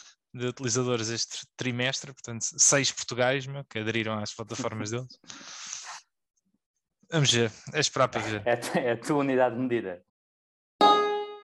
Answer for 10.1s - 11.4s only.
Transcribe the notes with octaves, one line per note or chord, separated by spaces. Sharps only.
G#4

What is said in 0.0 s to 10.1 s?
de utilizadores este trimestre, portanto, seis Portugais meu, que aderiram às plataformas deles. Vamos ver, é esperar para ver. É, é a tua unidade de medida.